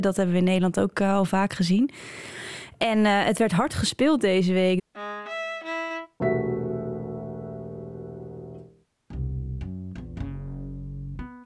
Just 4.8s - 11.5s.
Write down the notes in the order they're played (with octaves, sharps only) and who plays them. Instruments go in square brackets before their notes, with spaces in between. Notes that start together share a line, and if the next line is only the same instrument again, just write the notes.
[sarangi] G#3
E5
E4
[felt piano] E1 C2 A3 F#4 E5 B6
[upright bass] E1 C2
F#2
A#1 E2
F#1 C#3
B3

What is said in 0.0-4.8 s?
Dat hebben we in Nederland ook uh, al vaak gezien. En uh, het werd hard gespeeld deze week.